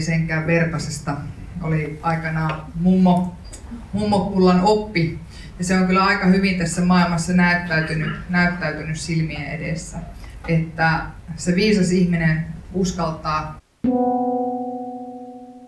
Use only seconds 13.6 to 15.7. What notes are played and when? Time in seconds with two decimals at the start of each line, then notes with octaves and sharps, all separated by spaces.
13.84 B3 C4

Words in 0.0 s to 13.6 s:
senkään vertaisesta. Oli aikanaan mummo, mummokullan oppi ja se on kyllä aika hyvin tässä maailmassa näyttäytynyt, näyttäytynyt silmien edessä. Että se viisas ihminen uskaltaa